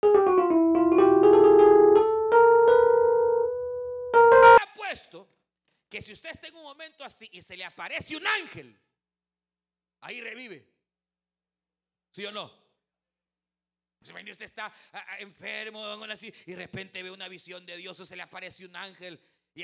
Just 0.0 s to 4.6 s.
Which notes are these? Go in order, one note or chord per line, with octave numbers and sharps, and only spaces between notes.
G#4
G4
F#4
F4
E4
F4
F#4
G4
G#4
A4
G#4
G#4
A4
A#4
B4
A#4
C5
A#4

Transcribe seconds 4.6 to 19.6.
apuesto que si usted está en un momento así y se le aparece un ángel, ahí revive. ¿Sí o no? Usted está ah, ah, enfermo así, y de repente ve una visión de Dios o se le aparece un ángel y